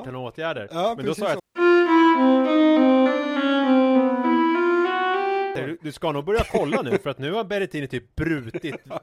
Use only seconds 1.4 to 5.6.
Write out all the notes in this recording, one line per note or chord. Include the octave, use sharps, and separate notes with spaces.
F4
E4
C4
D#4
C4
D4
C#4
C4
B3
E4
F4
F#4
G4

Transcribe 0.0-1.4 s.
vidta några åtgärder. Ja, Men då sa jag så.